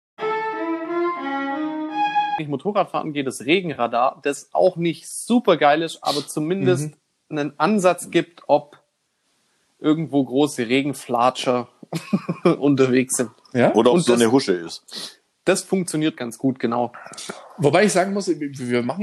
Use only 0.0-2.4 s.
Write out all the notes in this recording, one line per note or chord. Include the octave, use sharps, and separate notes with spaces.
A4
E4
F4
C#4
D#4
G#5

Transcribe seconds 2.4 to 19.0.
ich Motorrad fahren gehe, das Regenradar, das auch nicht super geil ist, aber zumindest einen Ansatz gibt, ob irgendwo große Regenflatscher unterwegs sind. ja? Oder ob Und so das- eine Husche ist. Das funktioniert ganz gut, genau. Wobei ich sagen muss, wir machen